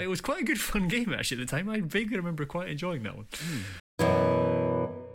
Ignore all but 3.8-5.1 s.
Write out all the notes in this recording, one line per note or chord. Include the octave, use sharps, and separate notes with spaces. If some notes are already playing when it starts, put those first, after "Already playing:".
F#2 B2 E3